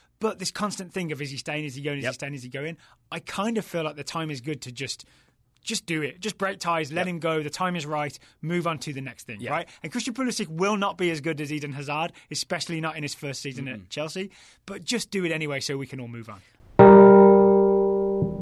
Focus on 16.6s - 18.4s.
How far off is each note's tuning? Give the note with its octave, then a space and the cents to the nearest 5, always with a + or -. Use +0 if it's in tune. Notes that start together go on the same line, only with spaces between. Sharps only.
G3 +5 A#4 +0 D#5 +45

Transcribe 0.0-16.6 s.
But this constant thing of is he staying, is he going, is he staying, is he going? I kind of feel like the time is good to just just do it. Just break ties, let him go. The time is right. Move on to the next thing, Yeah. right? And Christian Pulisic will not be as good as Eden Hazard, especially not in his first season at Chelsea. But just do it anyway, so we can all move on.